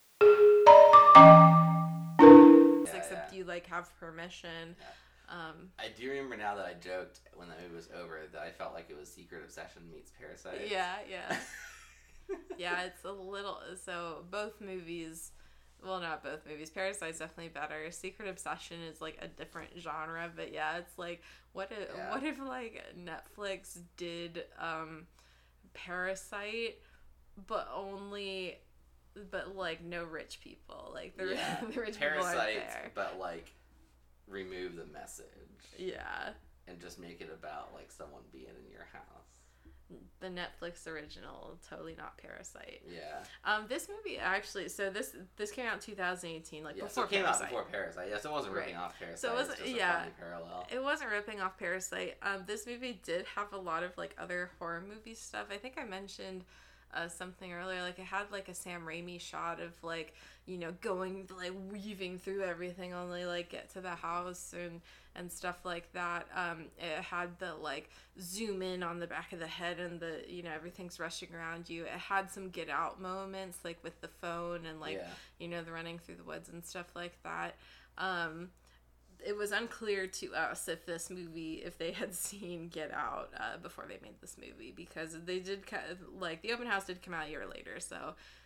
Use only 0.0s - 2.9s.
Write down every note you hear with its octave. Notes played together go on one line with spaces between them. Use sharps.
G#4
D5 D#5 A#5 B5
D6
E3 C#4 D#5 G5 A#5 D6
D4 E4 A#4 B4